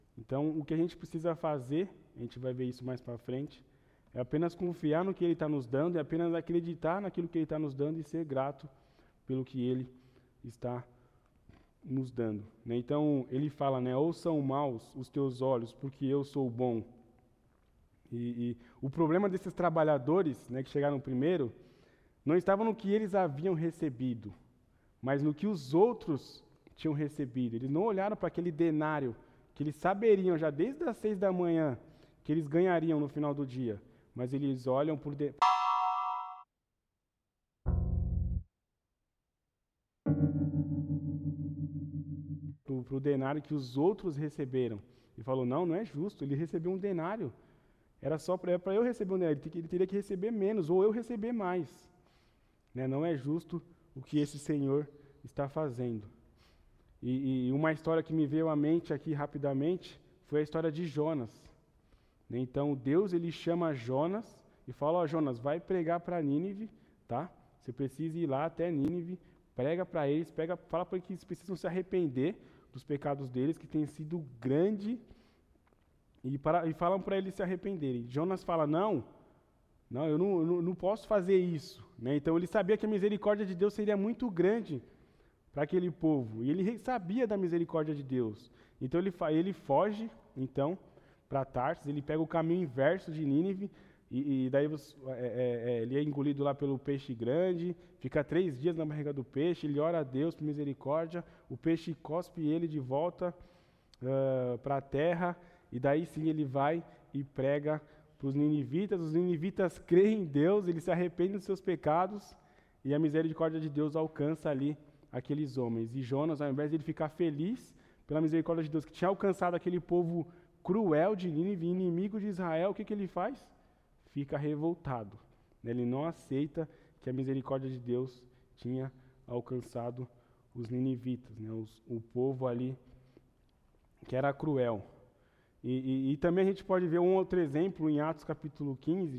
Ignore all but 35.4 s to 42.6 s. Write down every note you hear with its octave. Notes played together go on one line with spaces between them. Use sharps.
F#5 A#5 B5 C#6 D6 E6
E1 B1 F2
F#2 D3 D#3 A#3 C#4 D4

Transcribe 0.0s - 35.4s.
Então, o que a gente precisa fazer, a gente vai ver isso mais para frente, é apenas confiar no que Ele está nos dando, é apenas acreditar naquilo que Ele está nos dando e ser grato pelo que Ele está nos dando. Né? Então, ele fala, né, ou são maus os teus olhos, porque eu sou bom. E, e o problema desses trabalhadores né, que chegaram primeiro, não estava no que eles haviam recebido, mas no que os outros tinham recebido. Eles não olharam para aquele denário que eles saberiam já desde as seis da manhã que eles ganhariam no final do dia, mas eles olham para